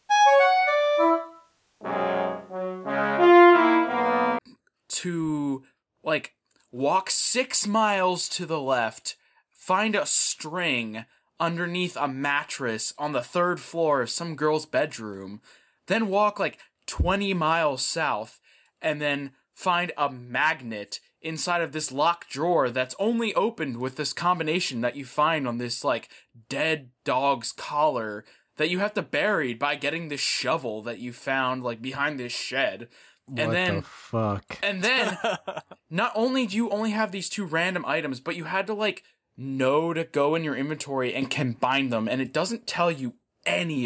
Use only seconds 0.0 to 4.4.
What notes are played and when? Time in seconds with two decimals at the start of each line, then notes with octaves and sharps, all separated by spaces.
0.10 G#5
0.26 C#5
0.40 F#5
0.67 D5
0.98 E4
1.83 B1 F#2 C3 F#3 G#3
2.50 F#3
2.85 C#3 G#3
3.18 F4
3.53 D#3 A#3 E4
3.87 B1 A#3 B3